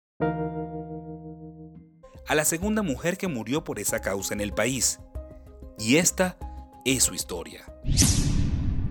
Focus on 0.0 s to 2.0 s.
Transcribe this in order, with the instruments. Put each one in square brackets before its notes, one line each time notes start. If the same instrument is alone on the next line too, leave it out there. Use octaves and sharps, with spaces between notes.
[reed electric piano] D2 E3 D#4 A#4 F5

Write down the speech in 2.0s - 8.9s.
a la segunda mujer que murió por esa causa en el país. Y esta es su historia.